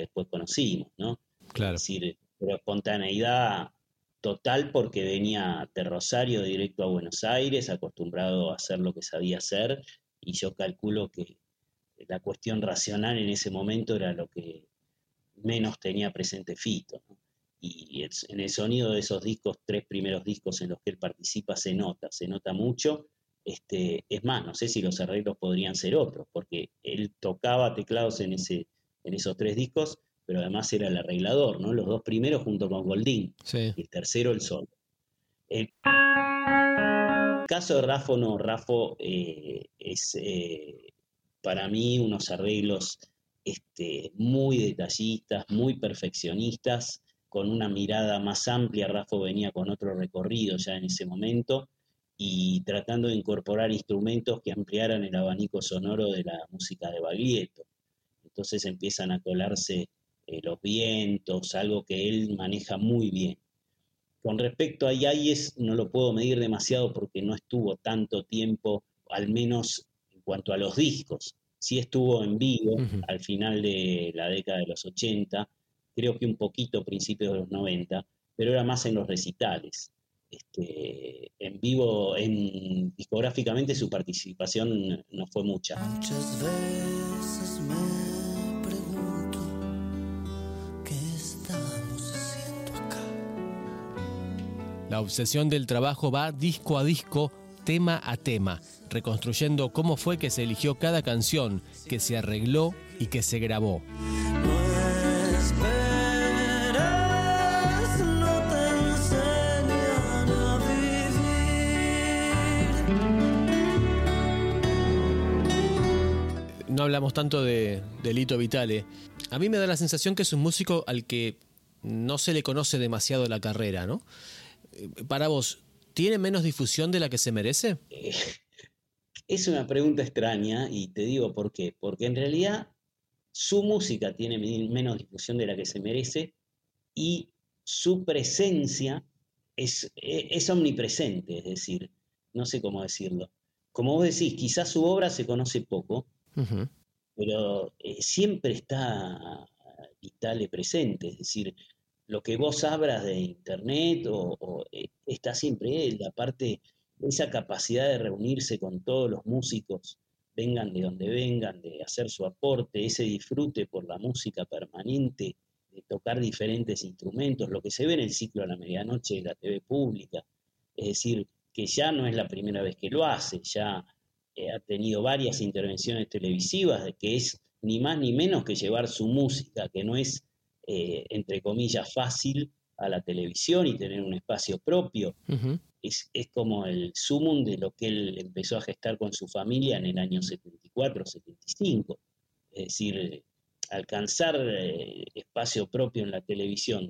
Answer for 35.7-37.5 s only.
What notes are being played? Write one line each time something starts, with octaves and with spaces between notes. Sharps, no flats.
C#4 C#5
C#4
C#4
G#3
C#4